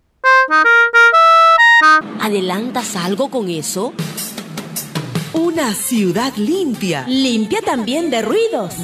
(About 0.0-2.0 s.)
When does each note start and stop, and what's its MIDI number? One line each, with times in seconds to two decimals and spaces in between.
0.24 0.42 72
0.50 0.63 63
0.65 0.84 70
0.94 1.08 70
1.14 1.58 76
1.59 1.81 82
1.82 1.95 63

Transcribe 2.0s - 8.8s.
¿Adelantas algo con eso? Una ciudad limpia. Limpia también de ruidos.